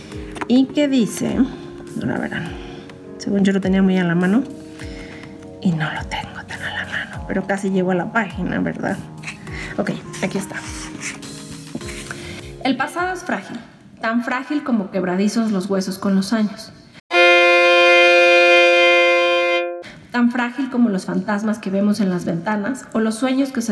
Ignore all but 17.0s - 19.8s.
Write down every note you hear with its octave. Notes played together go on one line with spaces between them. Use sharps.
F4 C5